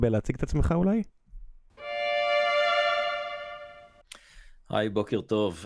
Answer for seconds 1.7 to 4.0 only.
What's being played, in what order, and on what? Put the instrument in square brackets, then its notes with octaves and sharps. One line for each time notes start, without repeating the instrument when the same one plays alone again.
[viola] D5 F5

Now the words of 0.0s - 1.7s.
בלהציג את עצמך אולי?